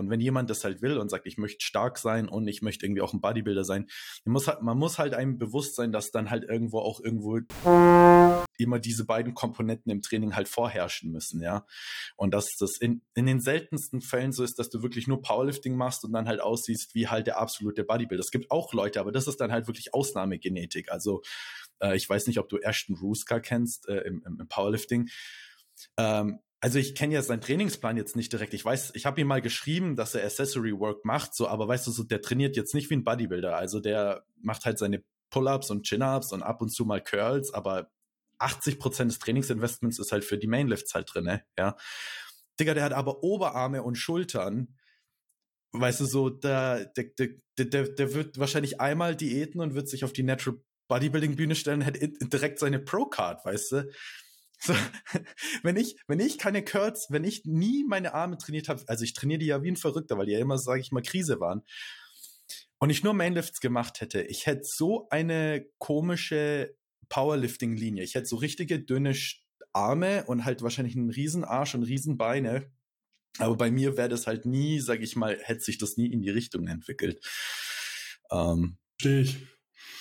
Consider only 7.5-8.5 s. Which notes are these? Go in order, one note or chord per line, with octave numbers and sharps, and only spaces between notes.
F3